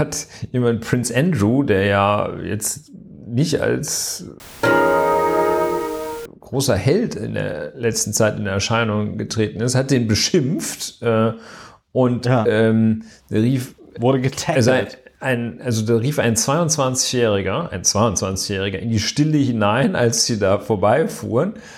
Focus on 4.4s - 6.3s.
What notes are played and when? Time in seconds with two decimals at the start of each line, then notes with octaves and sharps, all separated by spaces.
4.63 E2 F3 C#4 D#4 G#4 A#4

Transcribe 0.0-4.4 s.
hat jemand Prince Andrew, der ja jetzt nicht als